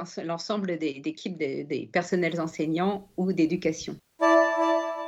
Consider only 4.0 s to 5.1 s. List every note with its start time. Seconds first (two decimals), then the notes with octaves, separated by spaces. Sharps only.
4.21 E4 D5 A5
4.57 E4 D5 A5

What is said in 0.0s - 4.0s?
l'ensemble des, équipes des personnels enseignants ou d'éducation.